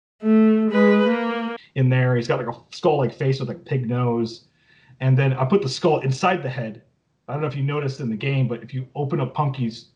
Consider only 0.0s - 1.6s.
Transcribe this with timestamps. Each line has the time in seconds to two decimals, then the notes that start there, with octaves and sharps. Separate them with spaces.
0.22 A3
0.71 G#3 B4
1.07 A#3